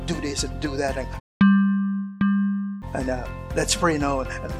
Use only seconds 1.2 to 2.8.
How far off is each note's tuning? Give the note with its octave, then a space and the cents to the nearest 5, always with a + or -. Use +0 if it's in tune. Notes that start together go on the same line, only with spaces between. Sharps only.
G3 +10
G3 +25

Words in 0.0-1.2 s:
do this and do that, and,